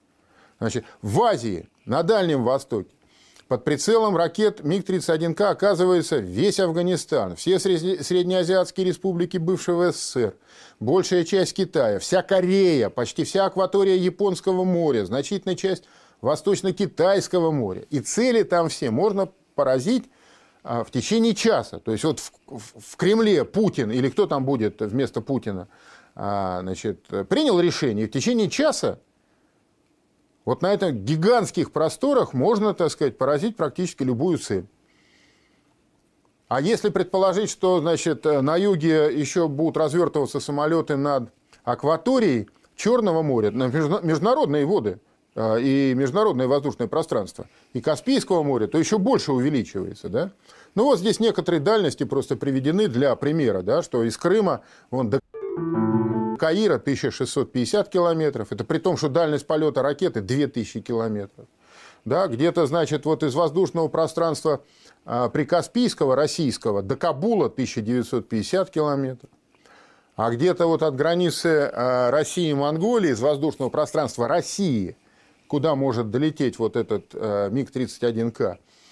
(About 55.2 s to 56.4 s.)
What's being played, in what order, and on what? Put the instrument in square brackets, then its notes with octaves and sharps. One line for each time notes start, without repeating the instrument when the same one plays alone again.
[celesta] A4
G4
F4
[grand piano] E3 [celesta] E4
[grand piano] A2 [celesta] F4
[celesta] E4
[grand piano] B2 [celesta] F4
[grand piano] A3